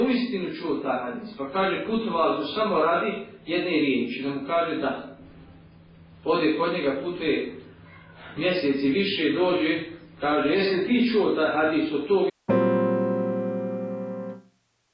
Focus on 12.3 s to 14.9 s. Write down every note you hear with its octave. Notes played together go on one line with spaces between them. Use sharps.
A#2 F#3 G3 C4